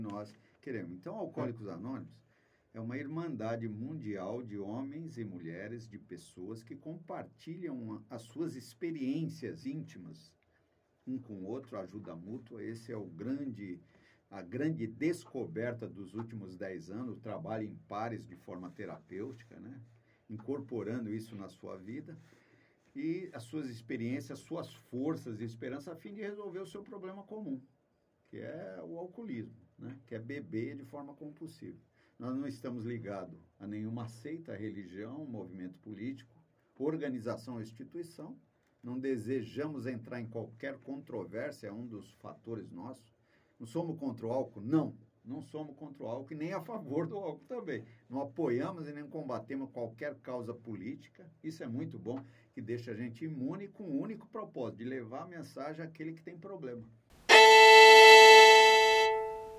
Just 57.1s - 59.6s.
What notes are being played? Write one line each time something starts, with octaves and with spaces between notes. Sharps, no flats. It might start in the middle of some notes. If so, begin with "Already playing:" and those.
A4 E5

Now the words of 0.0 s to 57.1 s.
nós queremos. Então, Alcoólicos Anônimos é uma irmandade mundial de homens e mulheres, de pessoas que compartilham as suas experiências íntimas um com o outro, ajuda mútua. Esse é o grande a grande descoberta dos últimos dez anos, o trabalho em pares de forma terapêutica, né? Incorporando isso na sua vida e as suas experiências, suas forças e esperança a fim de resolver o seu problema comum, que é o alcoolismo, né? que é beber de forma compulsiva. Nós não estamos ligados a nenhuma seita, religião, movimento político, organização ou instituição. Não desejamos entrar em qualquer controvérsia, é um dos fatores nossos. Não somos contra o álcool? Não não somos contra o álcool e nem a favor do álcool também. Não apoiamos e nem combatemos qualquer causa política. Isso é muito bom, que deixa a gente imune com o único propósito de levar a mensagem àquele que tem problema.